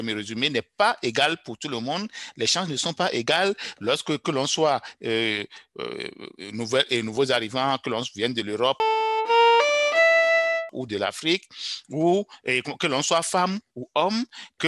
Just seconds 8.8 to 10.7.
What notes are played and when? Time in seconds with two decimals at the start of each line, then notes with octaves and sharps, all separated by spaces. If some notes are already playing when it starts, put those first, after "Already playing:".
Already playing: A4
9.27 A#4
9.60 D5
9.94 E5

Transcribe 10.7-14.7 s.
ou de l'Afrique, ou que l'on soit femme ou homme, que